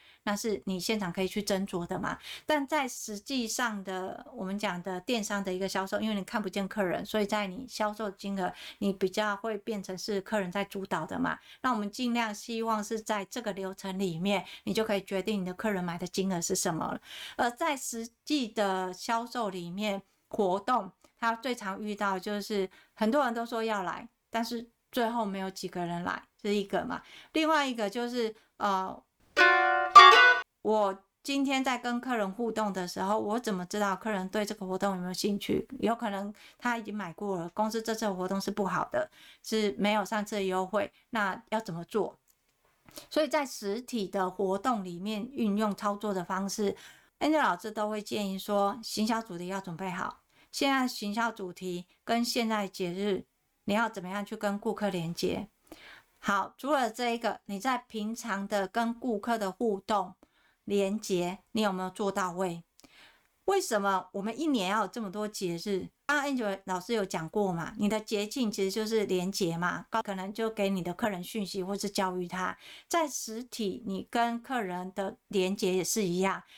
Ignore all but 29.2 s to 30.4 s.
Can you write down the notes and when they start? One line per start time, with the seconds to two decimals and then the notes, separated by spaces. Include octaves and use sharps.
29.37 F4 F#4 D5
29.95 F#4 G#4 F5 D6
30.11 A4 B4 E5 F5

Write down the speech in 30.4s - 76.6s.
我今天在跟客人互动的时候，我怎么知道客人对这个活动有没有兴趣？有可能他已经买过了，公司这次活动是不好的，是没有上次的优惠，那要怎么做？所以在实体的活动里面运用操作的方式。，Angel 老师都会建议说，行销主题要准备好。现在行销主题跟现在节日，你要怎么样去跟顾客连接？好，除了这一个，你在平常的跟顾客的互动连接，你有没有做到位？为什么我们一年要有这么多节日？啊，Angel，老师有讲过嘛？你的捷径其实就是连结嘛，可能就给你的客人讯息，或是教育他。在实体，你跟客人的连结也是一样，